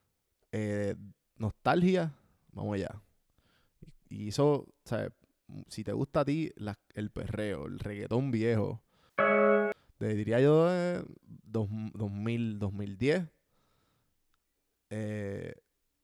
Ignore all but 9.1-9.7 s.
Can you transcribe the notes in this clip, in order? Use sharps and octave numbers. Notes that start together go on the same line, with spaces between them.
G#3 C#5 E5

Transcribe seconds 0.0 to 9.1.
eh, nostalgia, vamos allá. Y, hizo, o sea, si te gusta a ti el perreo, el reggaetón viejo,